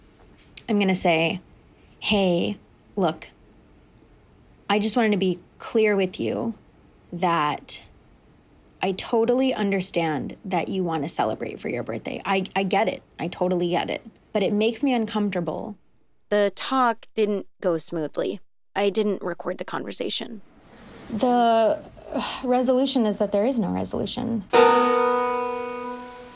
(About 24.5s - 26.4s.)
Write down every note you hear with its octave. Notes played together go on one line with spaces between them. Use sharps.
B3 A#4 A5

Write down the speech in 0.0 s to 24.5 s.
I'm going to say, hey, look, I just wanted to be clear with you that I totally understand that you want to celebrate for your birthday. I, I get it. I totally get it. But it makes me uncomfortable. The talk didn't go smoothly. I didn't record the conversation. The resolution is that there is no resolution.